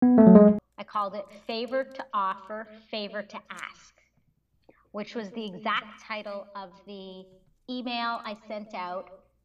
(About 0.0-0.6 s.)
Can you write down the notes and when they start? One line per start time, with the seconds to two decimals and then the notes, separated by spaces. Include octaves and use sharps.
0.02 B3
0.18 A3
0.27 F#3
0.35 G#3